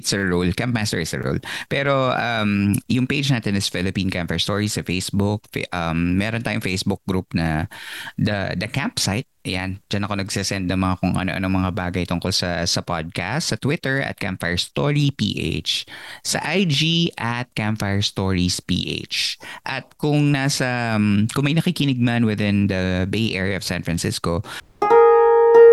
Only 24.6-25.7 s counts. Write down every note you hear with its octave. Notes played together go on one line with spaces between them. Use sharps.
G#4
A#4
A#4